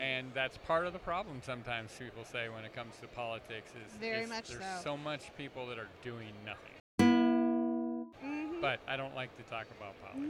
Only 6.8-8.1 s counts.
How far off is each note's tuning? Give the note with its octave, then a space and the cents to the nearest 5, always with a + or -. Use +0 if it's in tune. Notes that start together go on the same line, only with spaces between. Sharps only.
B3 -45 E4 +5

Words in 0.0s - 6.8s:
And that's part of the problem sometimes people say when it comes to politics is, Very is much there's so. much people that are doing nothing.